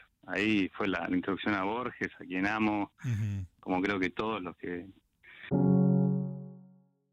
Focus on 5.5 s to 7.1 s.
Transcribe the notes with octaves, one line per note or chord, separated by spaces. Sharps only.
C#3 F#3 C#4